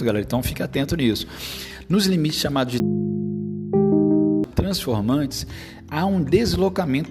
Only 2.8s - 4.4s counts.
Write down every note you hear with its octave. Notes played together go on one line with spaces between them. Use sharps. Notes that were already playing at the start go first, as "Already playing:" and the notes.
Already playing: G#2 D#3 G#3 F4
D#2 D#3 G#3 G4
D#4
D#4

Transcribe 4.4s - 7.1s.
transformantes, há um deslocamento